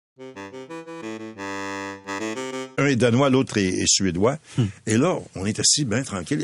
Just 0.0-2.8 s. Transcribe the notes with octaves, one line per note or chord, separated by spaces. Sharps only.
C3
G2
C3
E3
E3
A2
A2
G2
G2
A2
C3
C3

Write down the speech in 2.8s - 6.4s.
Un est danois, l'autre est, est suédois. Et là, on est assis bien tranquille.